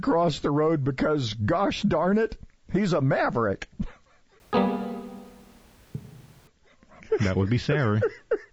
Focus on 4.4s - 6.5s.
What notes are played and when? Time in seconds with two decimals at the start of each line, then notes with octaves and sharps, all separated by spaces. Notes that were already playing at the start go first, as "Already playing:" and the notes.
4.53 G3 A#3 B3 G#4